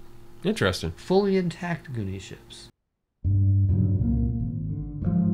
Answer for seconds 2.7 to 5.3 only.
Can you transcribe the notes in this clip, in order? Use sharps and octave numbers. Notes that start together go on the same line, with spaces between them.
G2
G2 A#2 C#3 F#3
C2 A#2 A#3
G#1
D3
G#2 D#3 F3